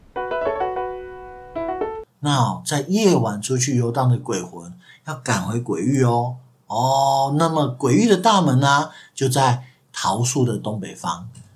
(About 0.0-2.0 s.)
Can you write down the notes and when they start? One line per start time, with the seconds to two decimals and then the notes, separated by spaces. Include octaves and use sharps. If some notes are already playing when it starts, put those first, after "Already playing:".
0.16 F#4 B4
0.31 B4 E5
0.41 E5
0.45 A4 C#5
0.55 C#5
0.60 F#4 B4
0.76 F#4 B4
1.55 E4
1.68 F#4
1.81 A4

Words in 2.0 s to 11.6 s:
那在夜晚出去游荡的鬼魂要赶回鬼域哦。哦，那么鬼域的大门呢，就在。桃树的东北方，